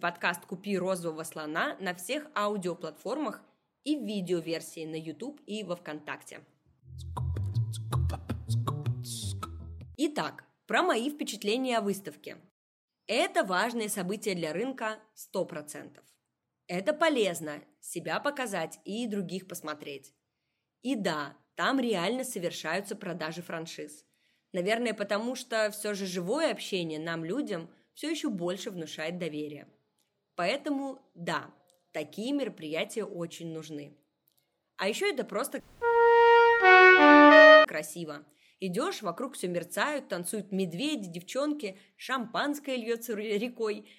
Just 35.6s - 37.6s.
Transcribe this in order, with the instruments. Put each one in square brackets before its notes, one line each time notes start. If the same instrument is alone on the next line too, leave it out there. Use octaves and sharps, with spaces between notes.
[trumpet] A#4
F#4
D4
D#5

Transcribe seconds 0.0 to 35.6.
подкаст «Купи розового слона» на всех аудиоплатформах и в видеоверсии на YouTube и во Вконтакте. Итак, про мои впечатления о выставке. Это важное событие для рынка 100%. Это полезно себя показать и других посмотреть. И да, там реально совершаются продажи франшиз. Наверное, потому что все же живое общение нам, людям, все еще больше внушает доверие. Поэтому да, такие мероприятия очень нужны. А еще это просто